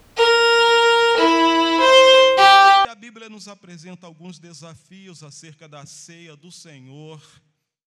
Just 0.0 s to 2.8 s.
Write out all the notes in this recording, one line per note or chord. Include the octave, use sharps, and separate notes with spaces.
A#4
E4
C5
G4